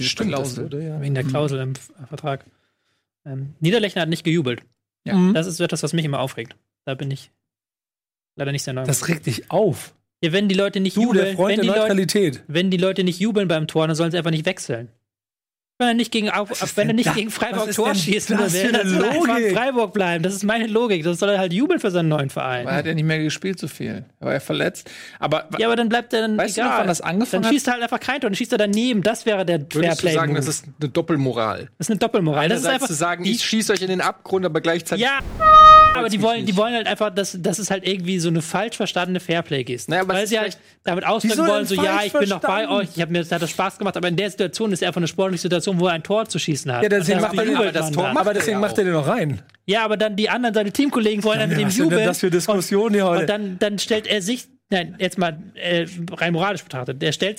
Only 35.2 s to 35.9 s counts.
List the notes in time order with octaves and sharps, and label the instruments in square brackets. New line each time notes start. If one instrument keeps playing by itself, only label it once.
[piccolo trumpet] D#5